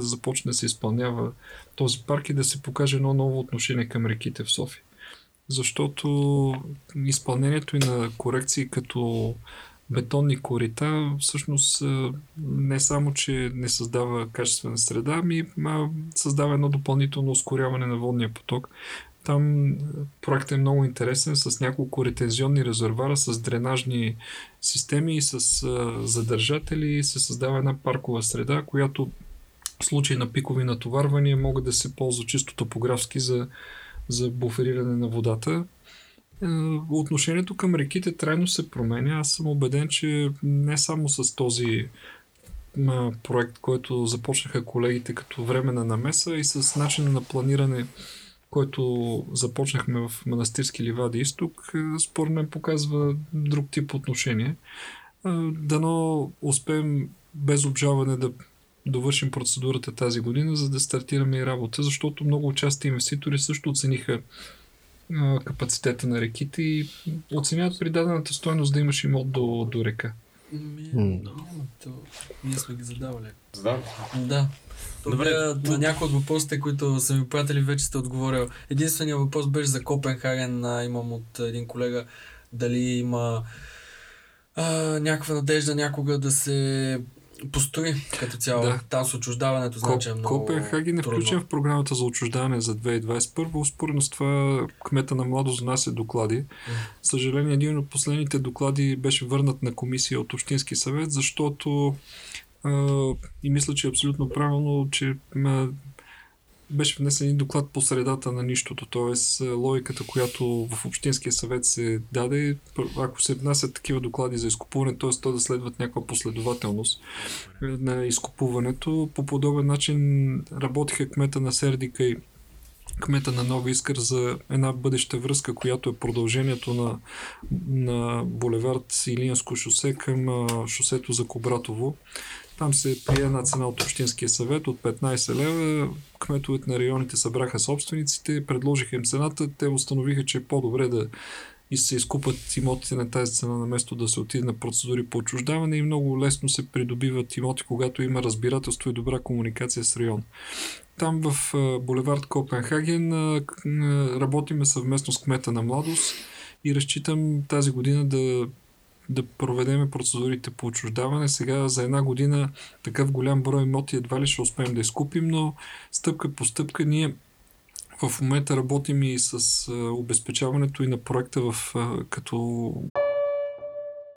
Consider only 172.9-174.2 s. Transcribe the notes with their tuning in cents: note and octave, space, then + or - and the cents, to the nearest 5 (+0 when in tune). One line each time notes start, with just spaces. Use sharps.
D5 -40
D5 -10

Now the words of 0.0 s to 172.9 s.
започне да се изпълнява този парк и да се покаже едно ново отношение към реките в София защото изпълнението и на корекции като бетонни корита всъщност не само, че не създава качествена среда, ами създава едно допълнително ускоряване на водния поток. Там проектът е много интересен с няколко ретензионни резервара, с дренажни системи с задържатели се създава една паркова среда, която в случай на пикови натоварвания могат да се ползва чисто топографски за за буфериране на водата. Е, отношението към реките трайно се променя. Аз съм убеден, че не само с този проект, който започнаха колегите като време на намеса и с начина на планиране, който започнахме в Манастирски ливади изток, е, според мен показва друг тип отношение. Е, дано успеем без обжаване да довършим процедурата тази година, за да стартираме и работа, защото много части инвеститори също оцениха а, капацитета на реките и оценяват придадената стоеност да имаш имот до, до река. Ми, то, ние сме ги задавали. Задавали? Да. Добре, на някои от въпросите, които са ми пратили, вече сте отговорил. Единственият въпрос беше за Копенхаген. А, имам от един колега дали има а, някаква надежда някога да се построи като цяло. Да. Там с отчуждаването значи е много Копенхаген е включен в програмата за отчуждаване за 2021. Успорено с това кмета на младост внася доклади. Mm. Съжаление, един от последните доклади беше върнат на комисия от Общински съвет, защото а, и мисля, че е абсолютно правилно, че а, беше внесен един доклад по средата на нищото, т.е. логиката, която в Общинския съвет се даде, ако се внасят такива доклади за изкупуване, т.е. то да следват някаква последователност на изкупуването, по подобен начин работиха кмета на Сердика и кмета на Нова Искър за една бъдеща връзка, която е продължението на, на булевард Илианско шосе към шосето за Кобратово. Там се прие една цена от Общинския съвет от 15 лева. Кметовете на районите събраха собствениците, предложиха им цената. Те установиха, че е по-добре да и се изкупат имотите на тази цена, на место да се отиде на процедури по отчуждаване и много лесно се придобиват имоти, когато има разбирателство и добра комуникация с район. Там в булевард Копенхаген работиме съвместно с кмета на Младост и разчитам тази година да да проведеме процедурите по отчуждаване. Сега за една година такъв голям брой имоти едва ли ще успеем да изкупим, но стъпка по стъпка ние в момента работим и с обезпечаването и на проекта в, като